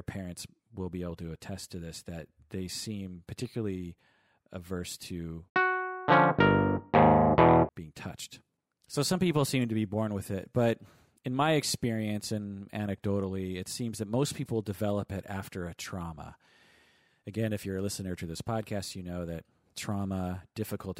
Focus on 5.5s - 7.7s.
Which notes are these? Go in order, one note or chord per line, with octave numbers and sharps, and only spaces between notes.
F#4
D3 F3 C#4
G1 A#4
D#2 G#2
E2 B2